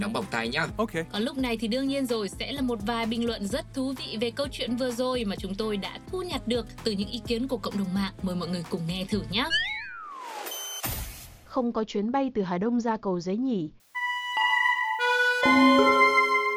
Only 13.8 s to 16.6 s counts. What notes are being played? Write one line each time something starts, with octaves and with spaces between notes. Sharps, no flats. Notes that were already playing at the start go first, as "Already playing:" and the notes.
B5
A5
B4
C4 C#5 C6
G#4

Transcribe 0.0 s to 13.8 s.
nóng bỏng tai nhá. Okay. Còn lúc này thì đương nhiên rồi sẽ là một vài bình luận rất thú vị về câu chuyện vừa rồi mà chúng tôi đã thu nhặt được từ những ý kiến của cộng đồng mạng. Mời mọi người cùng nghe thử nhé. Không có chuyến bay từ Hà Đông ra cầu giấy nhỉ?